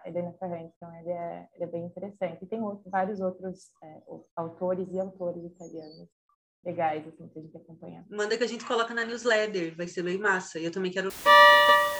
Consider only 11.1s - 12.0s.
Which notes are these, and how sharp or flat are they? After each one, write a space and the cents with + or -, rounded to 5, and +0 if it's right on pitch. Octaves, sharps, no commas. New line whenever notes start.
D5 +0 A#5 +45